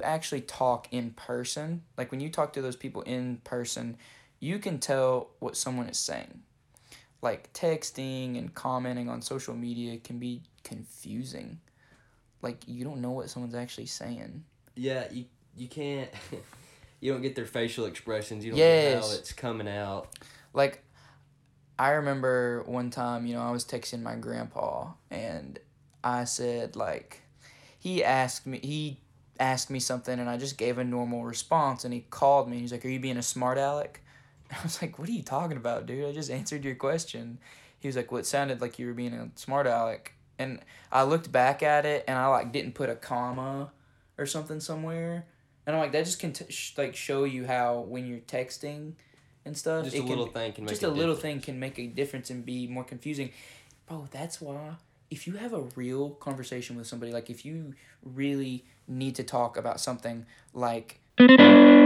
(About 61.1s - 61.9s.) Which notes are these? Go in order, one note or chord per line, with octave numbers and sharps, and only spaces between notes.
B3
C4
G#2 B3 D4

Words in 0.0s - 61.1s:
actually talk in person, like when you talk to those people in person, you can tell what someone is saying. Like texting and commenting on social media can be confusing. Like you don't know what someone's actually saying. Yeah, you you can't. you don't get their facial expressions. You don't know how it's coming out. Like I remember one time, you know, I was texting my grandpa and I said like he asked me he asked me something and I just gave a normal response and he called me and he's like, Are you being a smart aleck? I was like, What are you talking about, dude? I just answered your question. He was like, Well it sounded like you were being a smart aleck and I looked back at it and I like didn't put a comma or something somewhere. And I'm like, that just can t- sh- like show you how when you're texting and stuff, Just a can little thing can make just a a little difference. thing can make a difference and be more confusing, bro. That's why if you have a real conversation with somebody, like if you really need to talk about something like